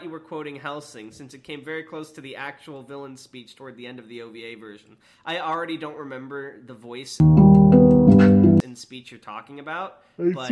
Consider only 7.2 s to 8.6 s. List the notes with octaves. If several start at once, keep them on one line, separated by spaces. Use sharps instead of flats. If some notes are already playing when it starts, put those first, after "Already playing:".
Already playing: D#2 D#3
G3
B3
G2
E3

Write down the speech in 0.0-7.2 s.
you were quoting Hellsing, since it came very close to the actual villain's speech toward the end of the OVA version. I already don't remember the voice